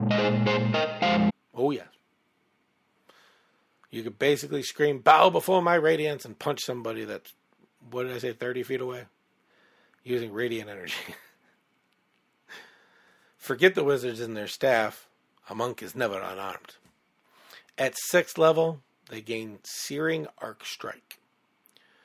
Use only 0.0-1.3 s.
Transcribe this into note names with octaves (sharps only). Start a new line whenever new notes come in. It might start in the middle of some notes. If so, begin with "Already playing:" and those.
Already playing: A#2 G#3
D#5
G#4 C5
G#4 C5
A#4 D#5
F2 F3 G#3 C5 F5